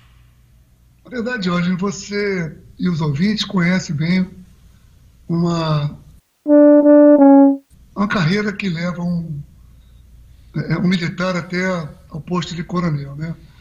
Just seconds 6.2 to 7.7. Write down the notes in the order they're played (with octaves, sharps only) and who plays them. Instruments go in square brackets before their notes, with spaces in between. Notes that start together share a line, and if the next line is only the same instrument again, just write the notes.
[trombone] D4
D4
C#4